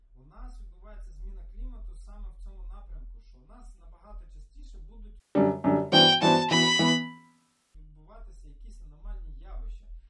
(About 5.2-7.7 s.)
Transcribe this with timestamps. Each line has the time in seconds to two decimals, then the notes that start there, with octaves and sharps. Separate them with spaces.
5.35 F#2 D3 G3
5.64 F#2 D3 G3
5.92 G2 E3 B3 F#4 C5 G5
6.22 G2 E3 B3 F#4 C5 A5
6.50 E3 B3 F#4 B5
6.79 E3 B3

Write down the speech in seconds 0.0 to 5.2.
у нас відбувається зміна клімату саме в цьому напрямку, що у нас набагато частіше будуть